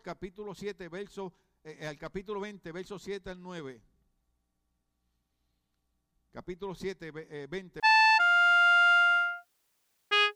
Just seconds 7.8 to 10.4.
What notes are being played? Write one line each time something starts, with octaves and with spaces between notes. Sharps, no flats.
A5
F5
G#4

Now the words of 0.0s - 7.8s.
capítulo 7, verso eh, eh, al capítulo 20, verso 7 al 9. Capítulo 7, 20,